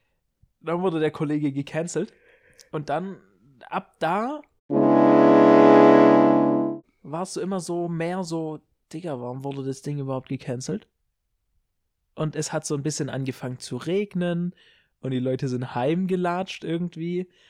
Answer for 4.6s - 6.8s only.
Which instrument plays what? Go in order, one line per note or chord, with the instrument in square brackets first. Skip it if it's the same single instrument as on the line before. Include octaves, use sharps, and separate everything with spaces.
[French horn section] C#3 G#3 B3 D4 E4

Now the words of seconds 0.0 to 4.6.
dann wurde der Kollege gecancelt. Und dann, ab da,